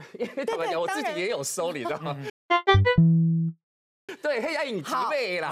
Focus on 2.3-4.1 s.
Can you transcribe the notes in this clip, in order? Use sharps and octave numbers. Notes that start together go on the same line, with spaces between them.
F4
G4
G2
B4
E3